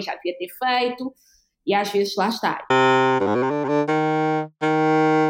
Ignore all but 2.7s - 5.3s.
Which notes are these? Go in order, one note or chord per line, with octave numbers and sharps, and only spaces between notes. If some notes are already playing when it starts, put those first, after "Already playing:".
Already playing: C3
G2
G#2
B2
C3
D3
C3
D3
D#3
D#3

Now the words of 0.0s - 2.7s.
Já devia ter feito, e às vezes lá está.